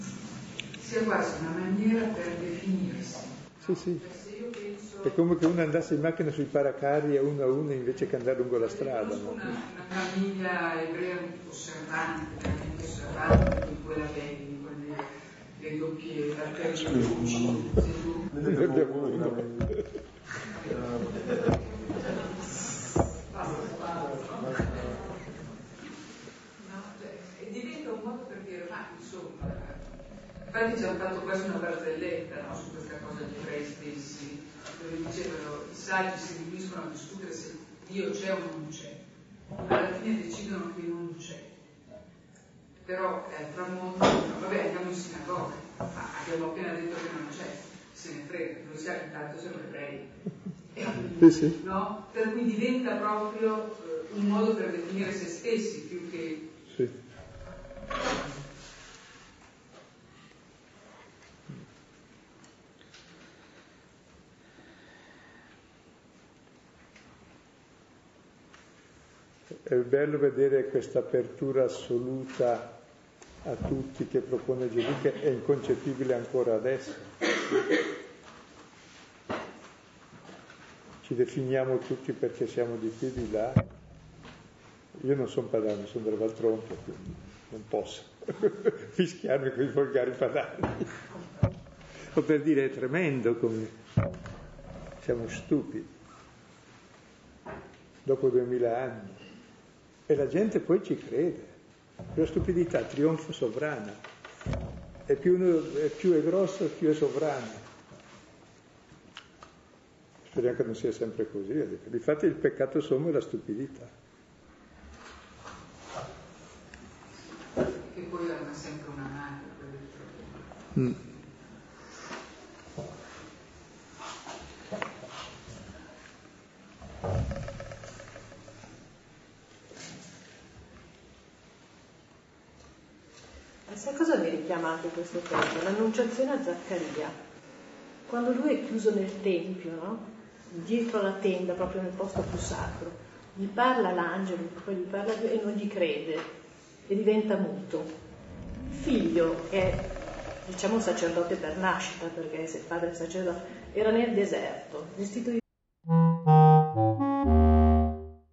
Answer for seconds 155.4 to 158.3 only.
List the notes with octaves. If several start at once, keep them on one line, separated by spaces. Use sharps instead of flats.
E3
D#3
A2
C#4
D#2